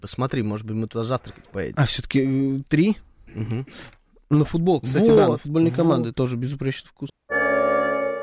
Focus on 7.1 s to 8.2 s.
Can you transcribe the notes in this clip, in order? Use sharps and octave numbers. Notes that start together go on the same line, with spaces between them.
D2 C#4 A#4 C#5 D5